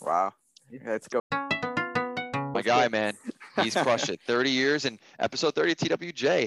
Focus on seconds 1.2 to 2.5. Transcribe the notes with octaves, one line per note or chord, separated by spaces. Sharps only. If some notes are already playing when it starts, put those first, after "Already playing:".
C#4
E5
B3
F4
B3
F#5
C#3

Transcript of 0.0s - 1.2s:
Wow. Let's go.